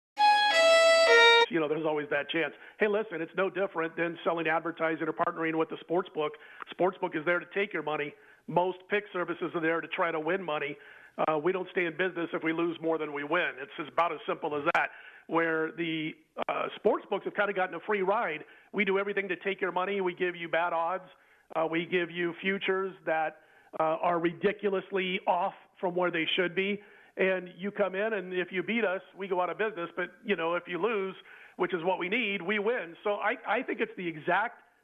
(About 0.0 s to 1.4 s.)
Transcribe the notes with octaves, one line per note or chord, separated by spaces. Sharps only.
G#5
E5
A#4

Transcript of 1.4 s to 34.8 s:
You know, there's always that chance. Hey, listen, it's no different than selling advertising or partnering with the sports book. Sports book is there to take your money. Most pick services are there to try to win money. Uh, we don't stay in business if we lose more than we win. It's about as simple as that. Where the uh, sports books have kind of gotten a free ride. We do everything to take your money. We give you bad odds. Uh, we give you futures that uh, are ridiculously off from where they should be. And you come in, and if you beat us, we go out of business. But you know, if you lose, which is what we need, we win. So I, I think it's the exact